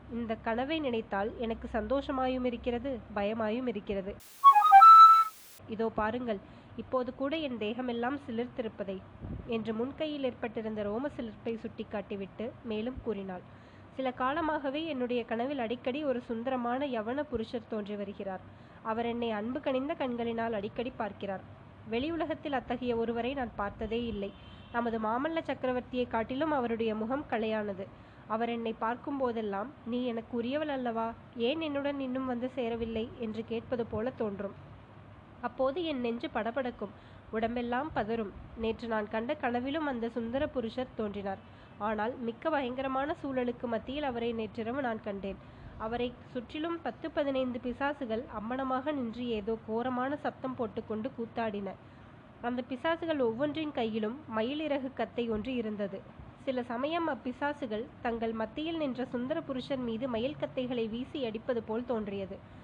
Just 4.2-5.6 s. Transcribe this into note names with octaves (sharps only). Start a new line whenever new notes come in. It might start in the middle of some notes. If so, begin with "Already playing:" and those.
C#6
G#5
D#6
G5
E6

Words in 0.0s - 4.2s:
இந்த கனவை நினைத்தால் எனக்கு சந்தோஷமாயும் இருக்கிறது பயமாயும் இருக்கிறது.